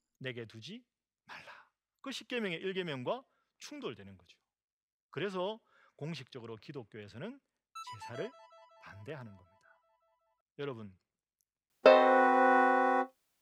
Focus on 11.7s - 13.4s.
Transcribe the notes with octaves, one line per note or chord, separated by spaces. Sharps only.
C4 F#4 A4 B4 C5 D#5